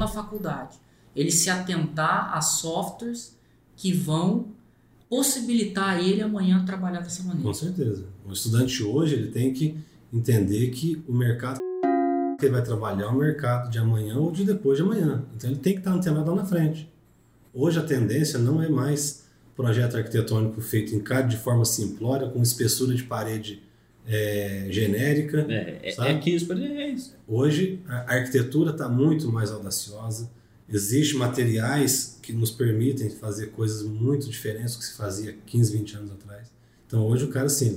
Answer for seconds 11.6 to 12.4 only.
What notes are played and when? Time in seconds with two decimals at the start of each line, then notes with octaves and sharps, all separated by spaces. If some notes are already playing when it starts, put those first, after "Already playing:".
Already playing: F#4
11.83 C#4 F4 F5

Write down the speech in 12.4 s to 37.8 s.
que ele vai trabalhar é o mercado de amanhã ou de depois de amanhã. Então ele tem que estar antenado lá na frente. Hoje a tendência não é mais projeto arquitetônico feito em CAD de forma simplória, com espessura de parede é, genérica. É, é, Sabe? é 15 para é isso. Hoje a arquitetura está muito mais audaciosa. Existem materiais que nos permitem fazer coisas muito diferentes do que se fazia 15, 20 anos atrás. Então hoje o cara sim, ele